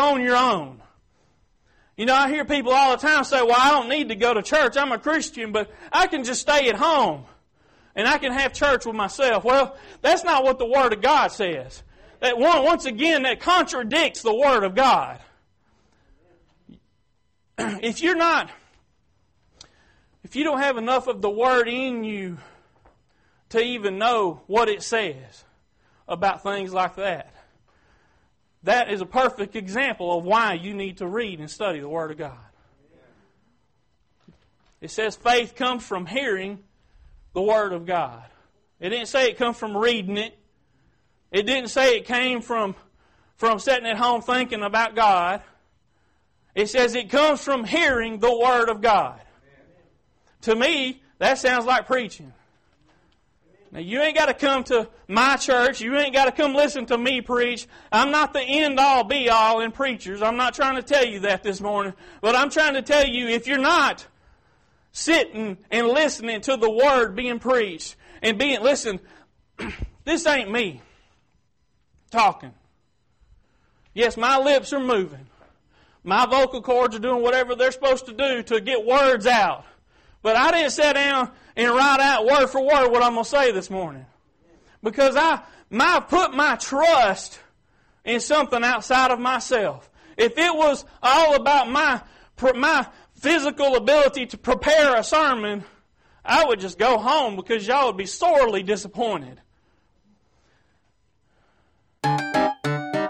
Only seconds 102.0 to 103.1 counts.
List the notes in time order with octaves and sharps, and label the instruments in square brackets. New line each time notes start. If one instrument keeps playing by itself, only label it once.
[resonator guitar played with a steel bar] D3 [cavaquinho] G#5
[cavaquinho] G5
[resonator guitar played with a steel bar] G3 C4 D#4 G4 [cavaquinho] G#5
[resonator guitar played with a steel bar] D3 [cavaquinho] F#5
[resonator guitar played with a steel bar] G3 D#4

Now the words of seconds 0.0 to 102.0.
on your own. You know, I hear people all the time say, well, I don't need to go to church. I'm a Christian, but I can just stay at home and I can have church with myself. Well, that's not what the Word of God says. That one, once again, that contradicts the Word of God. If you're not, if you don't have enough of the Word in you to even know what it says about things like that, that is a perfect example of why you need to read and study the Word of God. It says faith comes from hearing the Word of God. It didn't say it comes from reading it. It didn't say it came from, from sitting at home thinking about God. It says it comes from hearing the Word of God. To me, that sounds like preaching. Now, you ain't got to come to my church. You ain't got to come listen to me preach. I'm not the end all be all in preachers. I'm not trying to tell you that this morning. But I'm trying to tell you if you're not sitting and listening to the word being preached and being, listen, this ain't me talking. Yes, my lips are moving. My vocal cords are doing whatever they're supposed to do to get words out. But I didn't sit down and write out word for word what I'm going to say this morning. Because I, I put my trust in something outside of myself. If it was all about my, my physical ability to prepare a sermon, I would just go home because y'all would be sorely disappointed.